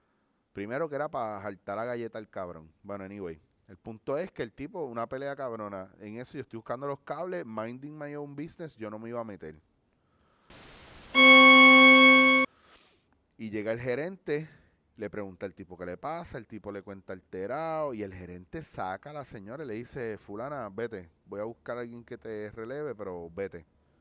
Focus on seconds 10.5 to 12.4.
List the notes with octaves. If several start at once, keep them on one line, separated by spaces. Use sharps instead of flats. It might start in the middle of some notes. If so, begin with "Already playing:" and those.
C4 C#6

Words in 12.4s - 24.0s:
Y llega el gerente, le pregunta al tipo qué le pasa, el tipo le cuenta alterado y el gerente saca a la señora y le dice, fulana, vete, voy a buscar a alguien que te releve, pero vete,